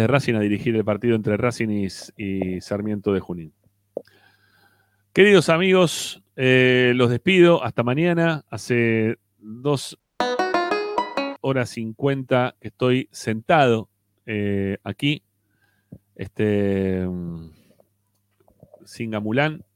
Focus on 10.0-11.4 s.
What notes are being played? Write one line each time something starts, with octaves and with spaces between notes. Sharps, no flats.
B3
F#4
F4
G#4
B5
C#4